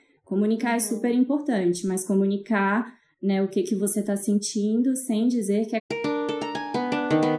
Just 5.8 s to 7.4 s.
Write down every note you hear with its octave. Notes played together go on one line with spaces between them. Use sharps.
A#4
D4
A4
A#5
G#5
B3
D4
D#3
B3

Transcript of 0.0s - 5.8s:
Comunicar é uhum. super importante, mas comunicar né, o que, que você está sentindo sem dizer que é